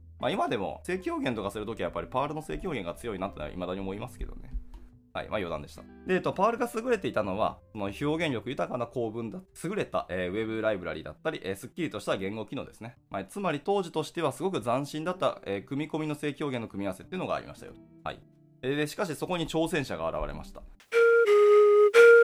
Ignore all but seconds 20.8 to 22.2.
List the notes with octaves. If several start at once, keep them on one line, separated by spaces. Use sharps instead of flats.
A#4
G#4
A#4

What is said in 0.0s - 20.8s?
まあ、今でも正表現とかするときはやっぱりパールの正表現が強いなってのは未だに思いますけどね。はい、まあ余談でした。で、えっと、パールが優れていたのは、その表現力豊かな構文だ、優れた、えー、ウェブライブラリだったり、えー、すっきりとした言語機能ですね。まあ、つまり当時としてはすごく斬新だった、えー、組み込みの正表現の組み合わせっていうのがありましたよ。はい。で、しかしそこに挑戦者が現れました。